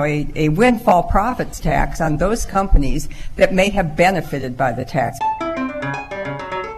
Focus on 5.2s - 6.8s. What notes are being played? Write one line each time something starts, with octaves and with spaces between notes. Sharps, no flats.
A5
E4
C4
D4
C#3
G#5
G3
C#3
F#3
F#3
A4